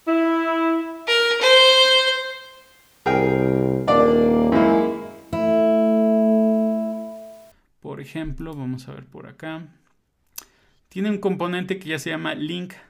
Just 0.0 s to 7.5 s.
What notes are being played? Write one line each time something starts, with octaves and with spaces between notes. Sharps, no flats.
E4
A#4
C5
C2 G#4 A#4 G5
D#1 A#3 D4 D5
F#2 G#3 A#3 E4
A3 E4